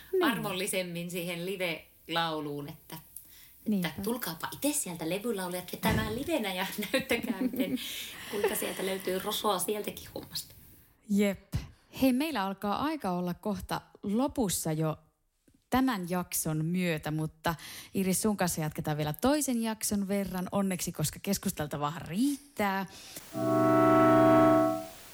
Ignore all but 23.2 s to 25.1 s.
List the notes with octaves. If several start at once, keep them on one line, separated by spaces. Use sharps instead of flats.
B2 G3 D#4 F#4 E5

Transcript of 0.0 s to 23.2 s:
niin. armollisemmin siihen live-lauluun, että, että tulkaapa itse sieltä levylaulijat vetämään livenä ja näyttäkää, miten, kuinka sieltä löytyy rosoa sieltäkin hommasta. Jep. Hei, meillä alkaa aika olla kohta lopussa jo tämän jakson myötä, mutta Iris sun kanssa jatketaan vielä toisen jakson verran onneksi, koska keskusteltavaa riittää.